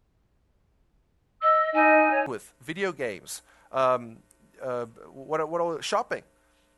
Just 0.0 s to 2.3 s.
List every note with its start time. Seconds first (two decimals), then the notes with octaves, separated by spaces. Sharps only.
1.42 D#5 E6
1.74 D#4 G#5
2.11 C#5